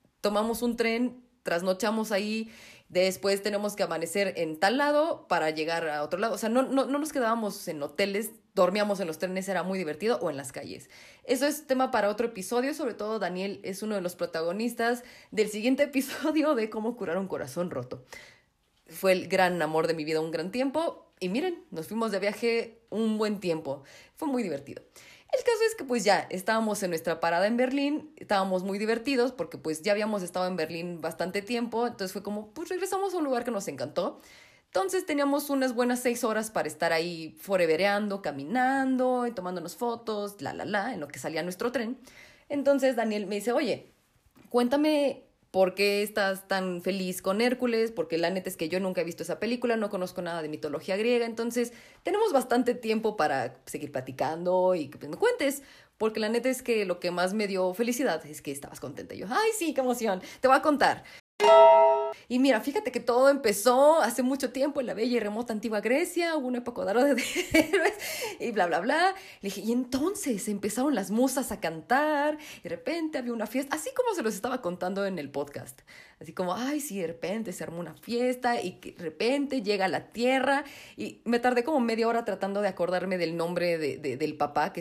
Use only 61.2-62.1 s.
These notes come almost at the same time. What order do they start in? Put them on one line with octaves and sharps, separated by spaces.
G#4 A#5 E5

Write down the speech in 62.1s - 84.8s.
Y mira, fíjate que todo empezó hace mucho tiempo en la bella y remota antigua Grecia, hubo una época de héroes y bla, bla, bla. Le dije, y entonces empezaron las musas a cantar, y de repente había una fiesta, así como se los estaba contando en el podcast. Así como, ay, sí, de repente se armó una fiesta y de repente llega a la tierra. Y me tardé como media hora tratando de acordarme del nombre de, del papá, que